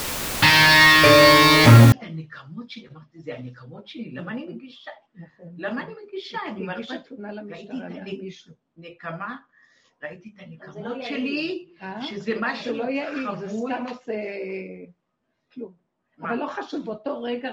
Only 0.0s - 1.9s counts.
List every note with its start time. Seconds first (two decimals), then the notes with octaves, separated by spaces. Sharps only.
0.43 D#3
1.04 D3 D5
1.64 D#2 A#2 C#4